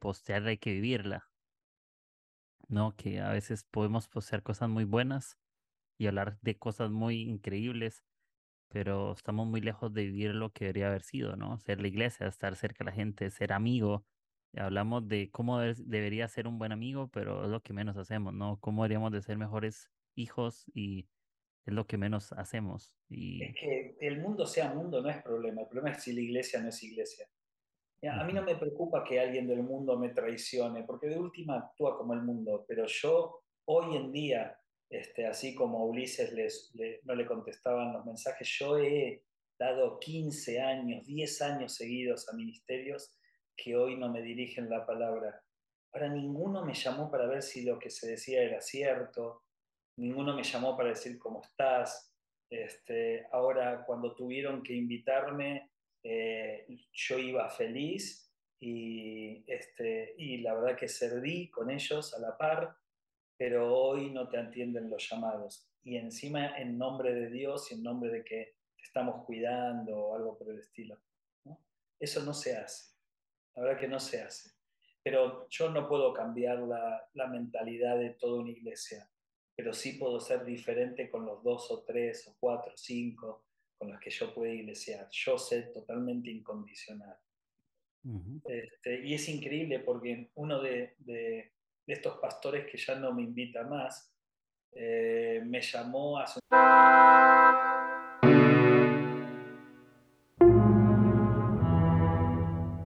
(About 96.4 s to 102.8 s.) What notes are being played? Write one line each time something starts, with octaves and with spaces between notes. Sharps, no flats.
C4 E4 B4 C5
B2 D3
B1 A2 G#3 F4
G1 E2 E3